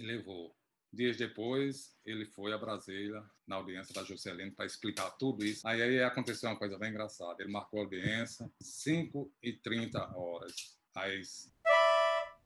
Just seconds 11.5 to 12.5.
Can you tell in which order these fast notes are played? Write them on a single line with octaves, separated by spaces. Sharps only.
E5 D5 B5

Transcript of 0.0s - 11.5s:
levou. Dias depois, ele foi a Brasília, na audiência da Juscelino, para explicar tudo isso. Aí, aí aconteceu uma coisa bem engraçada. Ele marcou a audiência, 5 e 30 horas às